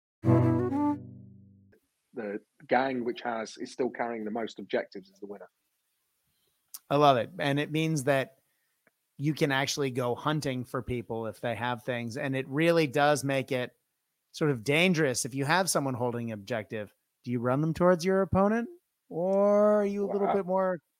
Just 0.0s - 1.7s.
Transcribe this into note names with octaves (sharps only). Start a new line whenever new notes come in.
G2 B2 E4
E4
F#4
C#4
D4